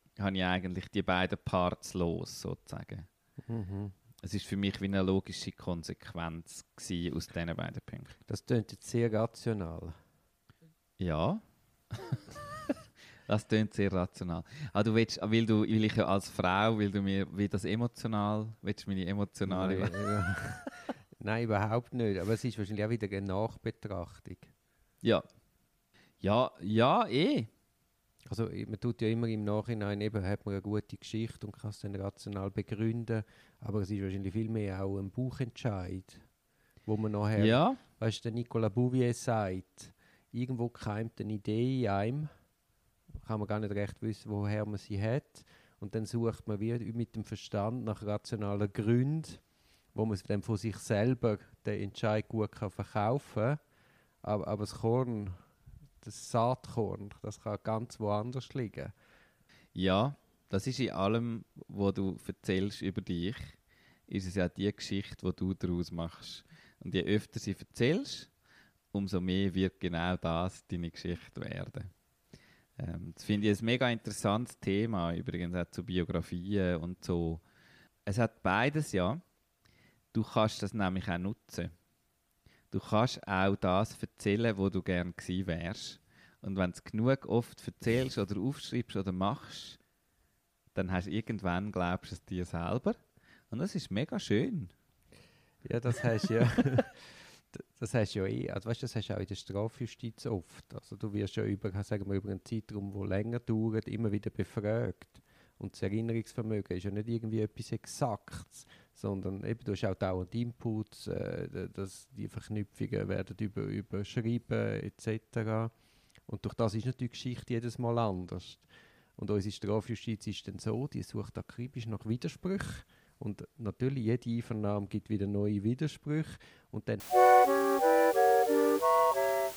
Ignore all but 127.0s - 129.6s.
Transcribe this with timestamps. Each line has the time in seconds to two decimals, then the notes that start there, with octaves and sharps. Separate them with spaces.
127.11 F#4 B4 D5 F#5
127.45 C#4 G4 C#5
127.78 E4 B4 D5 G5
128.12 G4 A#4 C#5 F#5
128.45 D4 G4 A#4 D5
128.79 B4 E5 A#5 C#6
129.12 G4 C#5 E5 A#5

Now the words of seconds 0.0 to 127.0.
habe ich eigentlich die beiden Parts los, sozusagen. Mhm. Es ist für mich wie eine logische Konsequenz aus diesen beiden Punkten. Das klingt jetzt sehr rational. Ja. das klingt sehr rational. Ah, du willst, will, du, will ich als Frau, will du mir wie das emotional, willst du meine emotionale... Nein, Nein, überhaupt nicht. Aber es ist wahrscheinlich auch wieder eine Nachbetrachtung. Ja. Ja, ja, eh. Also man tut ja immer im Nachhinein, eben hat man eine gute Geschichte und kann es dann rational begründen, aber es ist wahrscheinlich viel mehr auch ein Buchentscheid, wo man nachher, ja. weißt du, der Nicolas Bouvier sagt, irgendwo keimt eine Idee in einem, kann man gar nicht recht wissen, woher man sie hat und dann sucht man wie mit dem Verstand nach rationalen Gründen wo man dann von sich selber den Entscheid gut kann verkaufen kann. Aber, aber das Korn, das Saatkorn, das kann ganz woanders liegen. Ja, das ist in allem, was du erzählst über dich, ist es ja die Geschichte, die du daraus machst. Und je öfter sie erzählst, umso mehr wird genau das deine Geschichte werden. Ähm, das finde ich ein mega interessantes Thema, übrigens auch zu Biografien und so. Es hat beides, ja du kannst das nämlich auch nutzen. Du kannst auch das erzählen, wo du gerne gewesen wärst. Und wenn du es genug oft erzählst oder aufschreibst oder machst, dann hast du irgendwann glaubst du es dir selber. Und das ist mega schön. Ja, das hast ja. das hast ja eh, also weißt, das hast du auch in der Strafjustiz oft. Also du wirst ja über, sagen wir, über einen Zeitraum, der länger dauert, immer wieder befragt. Und das Erinnerungsvermögen ist ja nicht irgendwie etwas Exaktes, sondern eben, du hast auch dauernd Inputs, äh, dass die Verknüpfungen werden über, überschrieben etc. Und durch das ist natürlich die Geschichte jedes Mal anders. Und unsere Strafjustiz ist dann so, die sucht akribisch nach Widersprüchen. Und natürlich, jede Einvernahme gibt wieder neue Widersprüche. Und dann